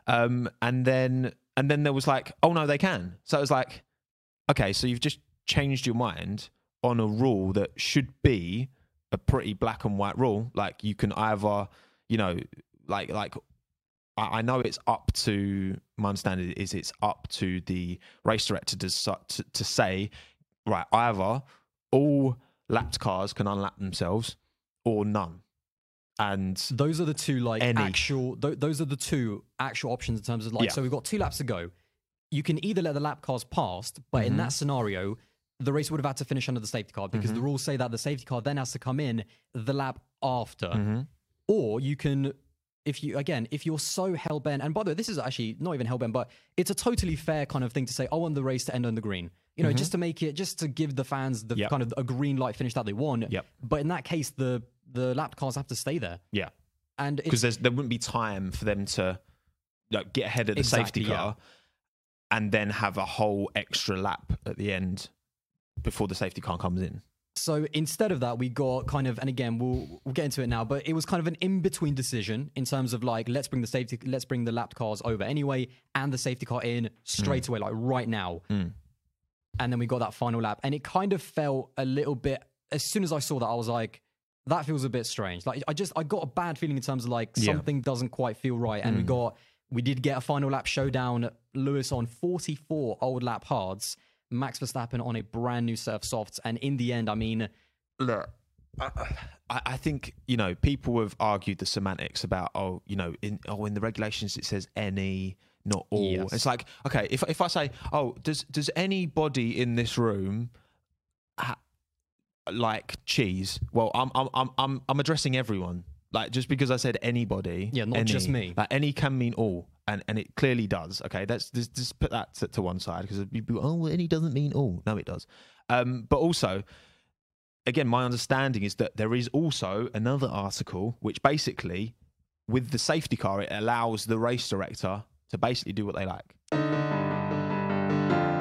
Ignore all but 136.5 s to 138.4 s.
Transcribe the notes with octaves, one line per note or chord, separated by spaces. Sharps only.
D3 D#4
D3
G2
G2
D3
G2
G2
D3
F2 F4